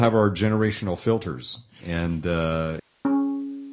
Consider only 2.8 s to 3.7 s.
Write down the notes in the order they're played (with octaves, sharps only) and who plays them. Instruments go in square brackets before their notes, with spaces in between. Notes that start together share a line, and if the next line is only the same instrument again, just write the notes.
[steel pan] C#4